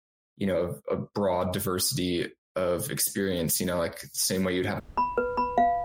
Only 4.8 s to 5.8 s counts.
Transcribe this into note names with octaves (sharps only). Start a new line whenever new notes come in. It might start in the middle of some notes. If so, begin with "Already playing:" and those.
B5
B4
B5
F5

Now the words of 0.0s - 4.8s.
you know, a, broad diversity of experience, you know, like the same way you'd have